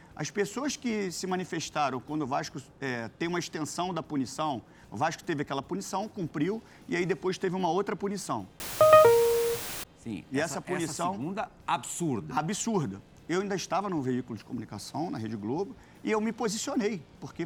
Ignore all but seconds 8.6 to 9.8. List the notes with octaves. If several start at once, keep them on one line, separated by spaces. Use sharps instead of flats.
D#5
D#5
A#4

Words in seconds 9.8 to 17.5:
Sim. E essa, punição. Essa segunda, absurda. Absurda. Eu ainda estava no veículo de comunicação, na Rede Globo, e eu me posicionei, porque